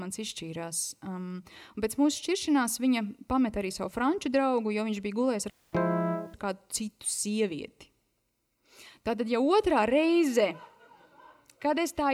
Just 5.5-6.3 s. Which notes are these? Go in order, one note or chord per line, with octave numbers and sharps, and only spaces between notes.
F3 G#3 E4 C5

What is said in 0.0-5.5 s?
no manis izšķīrās. Um, pēc mūsu šķiršanās viņa pameta arī savu franču draugu, jo viņš bija gulējis